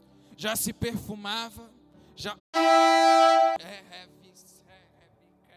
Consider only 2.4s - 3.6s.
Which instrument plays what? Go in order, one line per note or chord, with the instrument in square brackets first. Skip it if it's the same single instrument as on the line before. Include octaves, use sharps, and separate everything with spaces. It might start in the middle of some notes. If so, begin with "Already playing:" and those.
[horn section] E4 [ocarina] G5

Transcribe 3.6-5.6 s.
É, é,